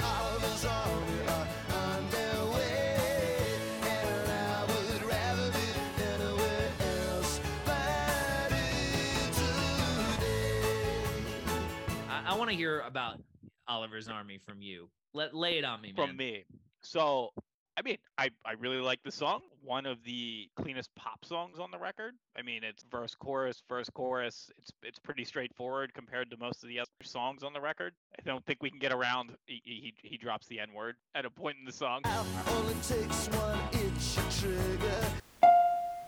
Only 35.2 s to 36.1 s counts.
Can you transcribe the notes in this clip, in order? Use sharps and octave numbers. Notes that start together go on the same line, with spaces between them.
F5